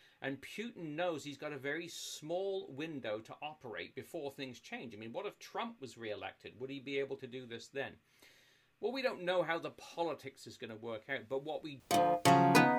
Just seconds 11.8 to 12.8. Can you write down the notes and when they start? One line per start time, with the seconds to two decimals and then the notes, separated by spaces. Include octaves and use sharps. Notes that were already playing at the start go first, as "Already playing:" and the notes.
11.91 D2 F3
12.25 C#3 F3 F#3
12.55 B3 D#4 B4